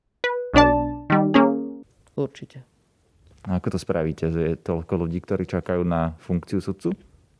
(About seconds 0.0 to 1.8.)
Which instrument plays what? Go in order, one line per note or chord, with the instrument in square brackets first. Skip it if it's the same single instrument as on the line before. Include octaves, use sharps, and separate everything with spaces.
[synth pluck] B4
B1 B2 D4 D5 A5
D#3 G3
A#3 C#4 G#4